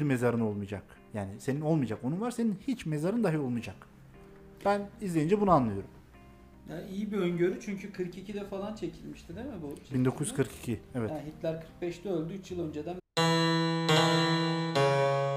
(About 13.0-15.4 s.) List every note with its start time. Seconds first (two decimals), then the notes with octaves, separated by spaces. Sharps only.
13.17 E3
13.89 D#3
13.96 E3
14.76 C#3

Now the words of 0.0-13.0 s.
mezarın olmayacak. Yani senin olmayacak. Onun var senin hiç mezarın dahi olmayacak. Ben izleyince bunu anlıyorum. Ya iyi bir öngörü çünkü 42'de falan çekilmişti değil mi bu? film? 1942. Evet. Yani Hitler 45'te öldü. 3 yıl önceden